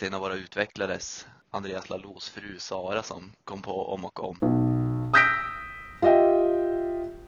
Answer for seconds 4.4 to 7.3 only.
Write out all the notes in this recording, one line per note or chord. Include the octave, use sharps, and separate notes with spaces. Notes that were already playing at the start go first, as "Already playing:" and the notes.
B1
D#6 E6 G6 A#6 B6 D7
F4 G4 D#5 E5 G5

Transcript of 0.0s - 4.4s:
en av våra utvecklares, Andreas Lalos fru Sara, som kom på om och om